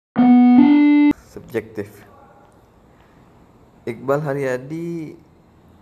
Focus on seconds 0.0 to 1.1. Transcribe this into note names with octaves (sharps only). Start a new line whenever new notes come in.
B3
D4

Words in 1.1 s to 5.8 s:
subjektif. Iqbal Haryadi